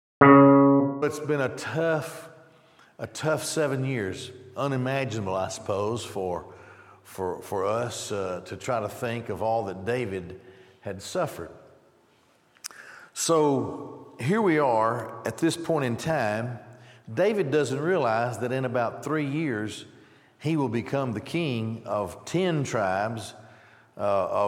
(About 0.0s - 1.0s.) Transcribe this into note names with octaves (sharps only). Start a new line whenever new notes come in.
C#3